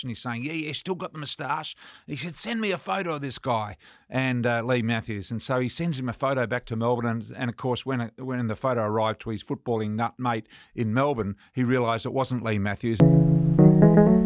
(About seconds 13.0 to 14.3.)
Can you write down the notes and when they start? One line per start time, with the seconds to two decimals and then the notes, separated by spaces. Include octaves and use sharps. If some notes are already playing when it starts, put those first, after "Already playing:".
Already playing: C#3 E3
13.59 D#3 F#3
13.82 E3 G#3
13.97 G#3
14.06 F#3 A3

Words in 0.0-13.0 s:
And he's saying, Yeah, yeah, still got the moustache. He said, Send me a photo of this guy. And uh, Leigh Matthews. And so he sends him a photo back to Melbourne. And, and of course, when, when the photo arrived to his footballing nut mate in Melbourne, he realised it wasn't Leigh Matthews.